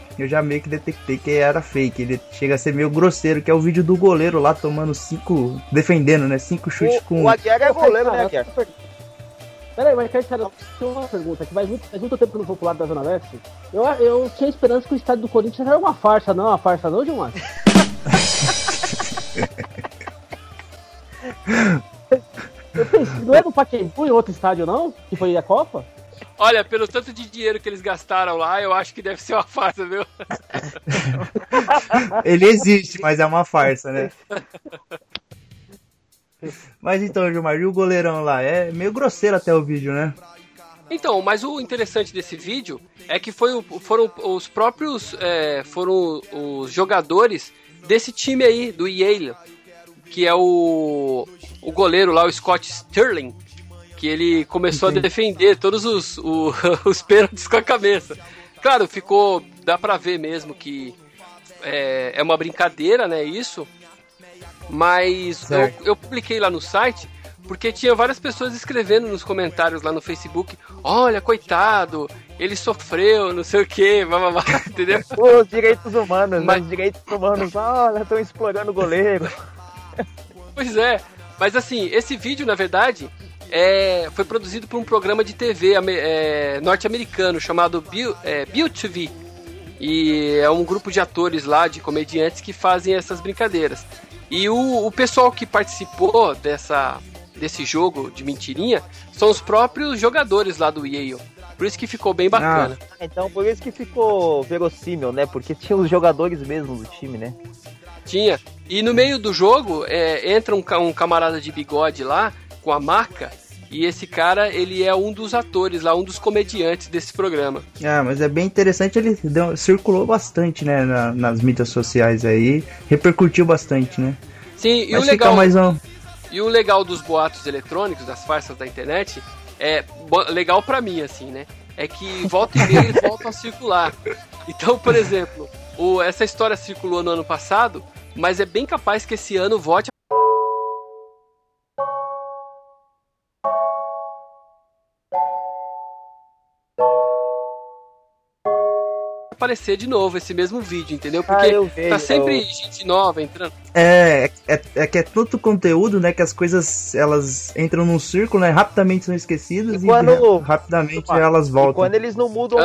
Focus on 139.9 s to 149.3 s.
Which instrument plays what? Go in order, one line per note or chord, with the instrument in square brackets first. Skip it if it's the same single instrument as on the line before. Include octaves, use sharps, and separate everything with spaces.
[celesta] A4 C#5 F#5 B5
C#5 G#5 C#6
C#5 E5 G#5 C#6
C#5 F#5 A5
B4 D#5 A5 C#6
G#4 D#5 F#5 C#6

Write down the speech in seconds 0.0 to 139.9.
eu já meio que detectei que era fake. Ele chega a ser meio grosseiro, que é o vídeo do goleiro lá tomando cinco. defendendo, né? Cinco chutes O, com. o Aguiar é goleiro, né, Aguiar? Peraí, mas cara, cara, tem uma pergunta que faz muito, faz muito tempo que eu não vou pro lado da Zona Leste. Eu, eu tinha esperança que o estádio do Corinthians era uma farsa, não? Uma farsa não, Gilmar? Não é no Pacaembu em outro estádio, não? Que foi a Copa? Olha, pelo tanto de dinheiro que eles gastaram lá, eu acho que deve ser uma farsa, viu? Ele existe, mas é uma farsa, né? Mas então, Gilmar, e o goleirão lá? É meio grosseiro até o vídeo, né? Então, mas o interessante desse vídeo é que foi o- foram os próprios é, foram os jogadores desse time aí, do Yale, que é o, o goleiro lá, o Scott Sterling, que ele começou a defender todos os, o- os pênaltis com a cabeça. Claro, ficou. dá pra ver mesmo que é, é uma brincadeira, né? Isso. Mas eu, eu publiquei lá no site porque tinha várias pessoas escrevendo nos comentários lá no Facebook: olha, coitado, ele sofreu, não sei o que, blá, blá, blá", entendeu? Os direitos humanos, Mas- né? Os direitos humanos, olha, estão explorando o goleiro. Pois é, mas assim, esse vídeo, na verdade, é, foi produzido por um programa de TV é, norte-americano chamado Bill, é, Bill TV. E é um grupo de atores lá, de comediantes, que fazem essas brincadeiras. E o, o pessoal que participou dessa, desse jogo de mentirinha são os próprios jogadores lá do Yale. Por isso que ficou bem bacana. Então, por isso que ficou verossímil, né? Porque tinha os jogadores mesmo do time, né? Tinha. E no meio do jogo é, entra um, um camarada de bigode lá com a maca. E esse cara, ele é um dos atores lá, um dos comediantes desse programa. Ah, mas é bem interessante, ele deu- circulou bastante, né, na- nas mídias sociais aí, repercutiu bastante, né? Sim, e Mas o, fica legal, mais um... e o legal dos boatos eletrônicos, das farsas da internet, é legal pra mim, assim, né? É que volta e meia eles voltam a circular. Então, por exemplo, o- essa história circulou no ano passado, mas é bem capaz que esse ano volte